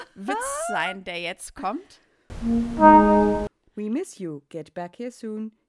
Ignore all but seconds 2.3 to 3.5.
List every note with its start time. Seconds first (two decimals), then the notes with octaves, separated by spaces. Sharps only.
2.41 A#3
2.79 G#3 D#4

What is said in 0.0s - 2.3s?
Witz sein, der jetzt kommt.